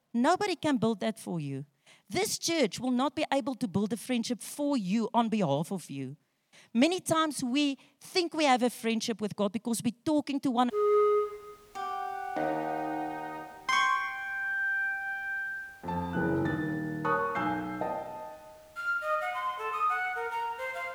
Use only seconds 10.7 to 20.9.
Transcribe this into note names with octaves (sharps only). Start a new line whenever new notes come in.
G#4
G4 F#5
D#2 D#4
G5 C6 C#6
F2 A5
F#1 E3 F#6
D#1 D#3 A6
A#4 C#5 A5 C#6 D#6 F#6
B1 G#5 E6 G6 C7
D#5 G5 A5
F6
D#5
F#5
C6
A4
D#6
F#5
A#4
A#5
C5
F5